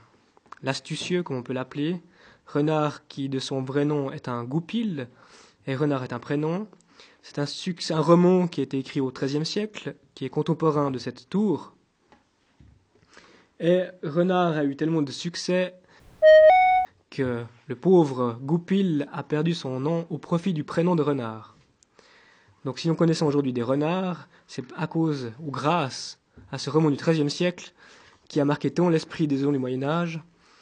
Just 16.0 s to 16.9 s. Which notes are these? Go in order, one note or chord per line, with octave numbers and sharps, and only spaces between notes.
D#5
D#5
F#5